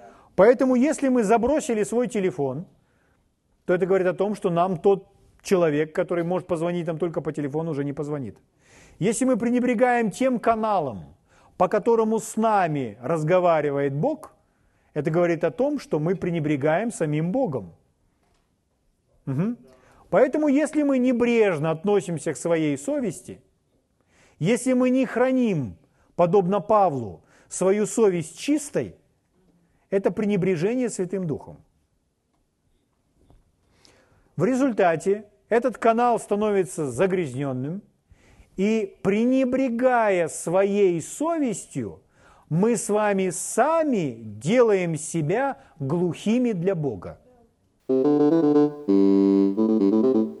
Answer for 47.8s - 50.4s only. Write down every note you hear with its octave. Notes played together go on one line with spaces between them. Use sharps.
C3
D3
D3
E3
D3
D3
G2
A2
A2
G2
A2
C3
A2